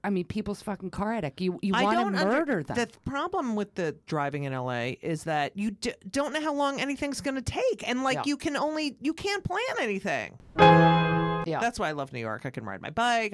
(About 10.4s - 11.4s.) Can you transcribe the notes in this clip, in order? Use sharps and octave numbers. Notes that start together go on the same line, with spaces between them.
E3 G#4 C5 G#5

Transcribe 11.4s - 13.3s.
Yeah. that's why I love New York. I can ride my bike.